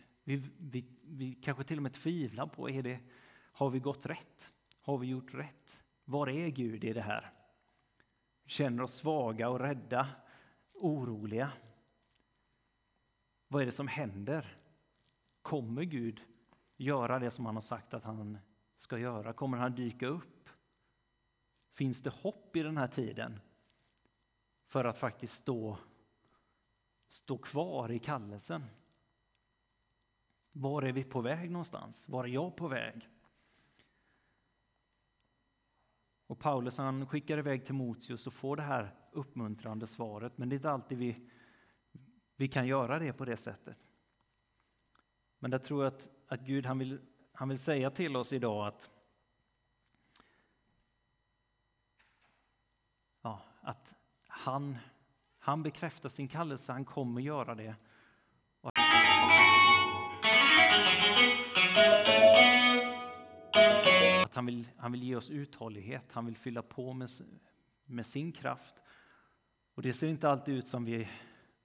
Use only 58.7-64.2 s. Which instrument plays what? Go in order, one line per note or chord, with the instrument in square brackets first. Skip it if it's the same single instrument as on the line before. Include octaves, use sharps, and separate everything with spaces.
[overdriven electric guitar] D#4 [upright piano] G#5
[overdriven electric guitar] E4 [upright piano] G#5
[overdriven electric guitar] D#4 [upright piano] A5
[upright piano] B5
[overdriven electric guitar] E4
[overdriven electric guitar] F#4 [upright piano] A5
[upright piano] G#5
[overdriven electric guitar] A3
B3
C#4
D#4
[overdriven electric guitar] E4 [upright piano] F#5
[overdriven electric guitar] G#3
F#3
G#3
B3
F#3
[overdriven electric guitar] G#3 [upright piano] E5
[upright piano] D#5
[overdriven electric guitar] A3 [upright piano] C#5
[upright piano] E5
[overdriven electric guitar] B3 [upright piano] F#5
[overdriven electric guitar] G#3 [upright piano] E5
[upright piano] D#5
[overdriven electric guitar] F#3 [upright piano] C#5
[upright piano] B4